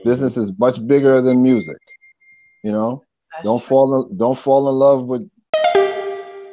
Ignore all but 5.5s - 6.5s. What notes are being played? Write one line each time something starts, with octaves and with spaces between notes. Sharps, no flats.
D#5
F5
G4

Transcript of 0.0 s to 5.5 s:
Business is much bigger than music. You know, That's don't true. fall in, don't fall in love with